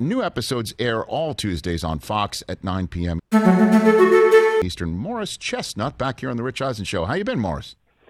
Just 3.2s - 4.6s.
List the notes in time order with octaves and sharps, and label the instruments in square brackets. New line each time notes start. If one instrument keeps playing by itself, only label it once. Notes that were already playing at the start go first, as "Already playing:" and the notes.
[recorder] A3
F#3
A3
A3
A4
F#4
A4
A4